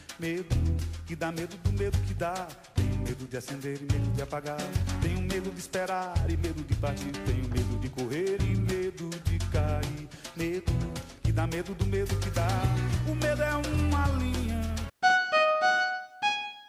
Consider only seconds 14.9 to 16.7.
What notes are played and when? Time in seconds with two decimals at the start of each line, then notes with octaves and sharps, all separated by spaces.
15.03 F#5
15.33 D#5
15.62 F#5
16.23 G#5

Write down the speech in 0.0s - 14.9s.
Medo que dá medo do medo que dá. Medo de acender e medo de apagar. Tenho medo de esperar e medo de partir. Tenho medo de correr e medo de cair. Medo que dá medo do medo que dá. O medo é uma linha